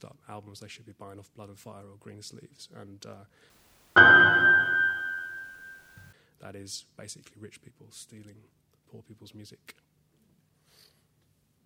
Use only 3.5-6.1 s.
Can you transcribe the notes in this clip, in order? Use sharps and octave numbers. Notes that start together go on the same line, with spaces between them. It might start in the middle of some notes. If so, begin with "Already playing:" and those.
F#6 G6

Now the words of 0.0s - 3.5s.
up albums they should be buying off Blood and Fire or Greensleeves, and uh,